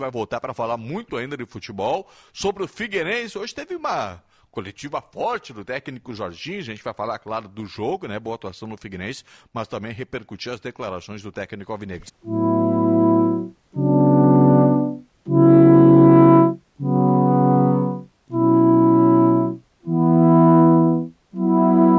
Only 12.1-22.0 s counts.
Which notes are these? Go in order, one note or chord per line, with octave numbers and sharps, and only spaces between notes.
A2 F#3 B3 E4
C#3 F#3 B3 D4
C#3 F#3 B3 E4
C#3 F#3 B3
B2 F#3 C#4 E4
E3 B3 E4
F#3 B3 E4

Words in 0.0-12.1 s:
vai voltar para falar muito ainda de futebol sobre o Figueirense. Hoje teve uma coletiva forte do técnico Jorginho, a gente vai falar, claro, do jogo, né, boa atuação no Figueirense, mas também repercutir as declarações do técnico Alvinegro.